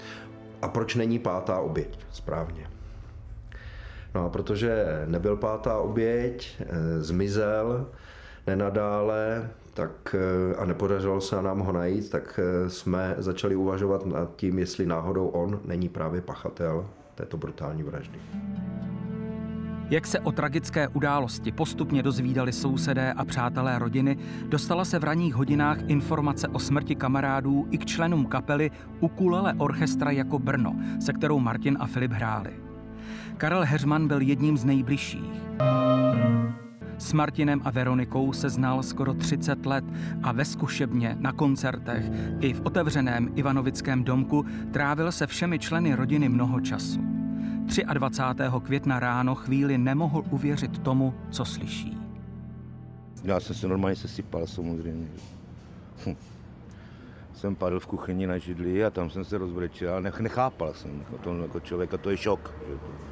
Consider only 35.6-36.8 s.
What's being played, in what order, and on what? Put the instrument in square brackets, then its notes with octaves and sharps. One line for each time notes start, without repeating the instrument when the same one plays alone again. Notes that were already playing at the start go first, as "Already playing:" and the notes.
Already playing: [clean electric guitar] C3 C4 [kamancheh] D#5
[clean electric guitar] A#2 A#3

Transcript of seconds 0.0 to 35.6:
A proč není pátá oběť? Správně. No a protože nebyl pátá oběť, eh, zmizel nenadále, tak eh, a nepodařilo se nám ho najít, tak eh, jsme začali uvažovat nad tím, jestli náhodou on není právě pachatel této brutální vraždy. Jak se o tragické události postupně dozvídali sousedé a přátelé rodiny, dostala se v ranních hodinách informace o smrti kamarádů i k členům kapely Ukulele Orchestra jako Brno, se kterou Martin a Filip hráli. Karel Heřman byl jedním z nejbližších.